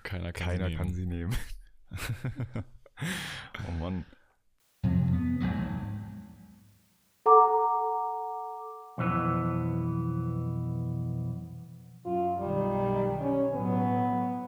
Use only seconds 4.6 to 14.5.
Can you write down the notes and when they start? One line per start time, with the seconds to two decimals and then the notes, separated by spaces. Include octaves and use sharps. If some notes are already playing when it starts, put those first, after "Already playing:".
4.83 F2 C3 F3 F#3
5.13 B3
5.40 A#1 F2 G#2 F#3
7.26 A4 F#5 A#5 D6
8.98 B1 F2 E3 B3
12.05 F#2 F4
12.38 B1 D#3 G3
13.21 C#4
13.53 A2 F#3 B3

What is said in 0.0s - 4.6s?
Keiner kann Keiner sie kann nehmen. sie nehmen. oh Mann.